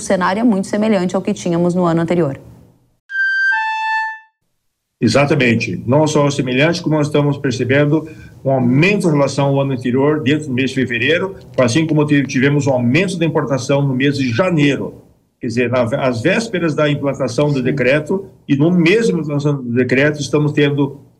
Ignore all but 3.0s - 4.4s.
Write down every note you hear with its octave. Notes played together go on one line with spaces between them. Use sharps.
G6
A5